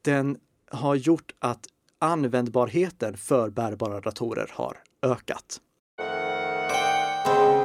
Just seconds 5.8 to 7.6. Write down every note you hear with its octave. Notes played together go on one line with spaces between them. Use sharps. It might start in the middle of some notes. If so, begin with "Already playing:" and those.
F2 D#3 A3 F#5
C5 D5 G5
C#3 G#3 B3 C4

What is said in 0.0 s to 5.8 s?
Den har gjort att användbarheten för bärbara datorer har ökat.